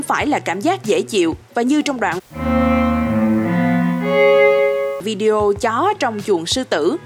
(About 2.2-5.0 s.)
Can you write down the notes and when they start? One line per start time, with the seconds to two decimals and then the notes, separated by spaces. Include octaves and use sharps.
2.33 D#2 C4
3.07 A2
3.42 F3 B3
4.02 G#4 C#5